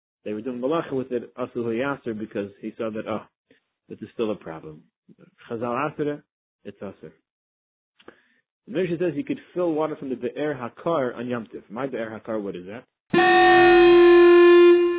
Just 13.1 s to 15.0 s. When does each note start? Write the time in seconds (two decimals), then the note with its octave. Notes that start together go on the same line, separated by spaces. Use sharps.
13.14 F4 F#5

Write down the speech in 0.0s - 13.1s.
they were doing malacha with it, Asul Yaser, because he saw that, oh, this is still a problem. Chazal Aser, it's Aser. The Mishnah says you could fill water from the Be'er Hakar on Yom Tif. My Be'er Hakar, what is that?